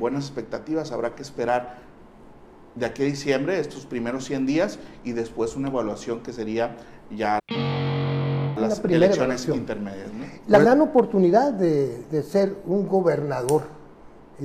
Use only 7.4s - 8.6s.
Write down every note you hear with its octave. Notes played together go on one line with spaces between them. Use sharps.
C#3 A#3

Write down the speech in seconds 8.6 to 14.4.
las elecciones intermedias. La gran oportunidad de, ser un gobernador y